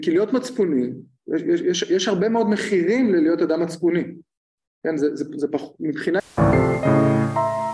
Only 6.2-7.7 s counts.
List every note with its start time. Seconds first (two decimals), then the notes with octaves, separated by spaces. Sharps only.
6.37 G#1 C#2 A2 E3 D5 C#6
6.52 C3 F3 A4 C7
6.83 A2 C#3 D#5
7.36 E5 A#5 C6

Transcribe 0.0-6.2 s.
כי להיות מצפוני יש, יש, יש הרבה מאוד מחירים ללהיות אדם מצפוני, כן, זה, זה, זה פח, מבחינה